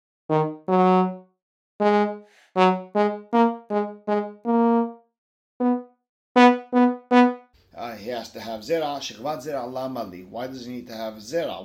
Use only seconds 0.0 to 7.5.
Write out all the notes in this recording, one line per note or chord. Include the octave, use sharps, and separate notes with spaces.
D#3
F#3
G#3
F#3
G#3
A#3
G#3
G#3
A#3
B3
B3
B3
B3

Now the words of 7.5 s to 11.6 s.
uh, he has to have zera, shechvat zera lamali. Why does he need to have zera?